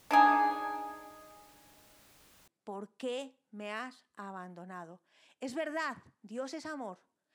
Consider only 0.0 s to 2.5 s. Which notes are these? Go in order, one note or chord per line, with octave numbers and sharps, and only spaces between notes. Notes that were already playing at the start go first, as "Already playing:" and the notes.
D4 D#4 G#4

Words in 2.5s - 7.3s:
¿por qué me has abandonado? Es verdad, Dios es amor,